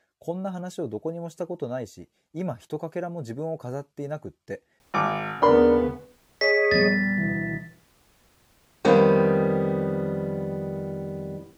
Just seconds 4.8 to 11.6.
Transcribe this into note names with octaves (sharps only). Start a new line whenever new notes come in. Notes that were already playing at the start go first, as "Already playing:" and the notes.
G#1 D6
D#2 C#3 B3 D4 A#4 B5 C6
G#4 C#5 D#5 B6
E2 A#2 F3 G3 B3 A6
D2 B2 E3
F2 D#3 G3 B3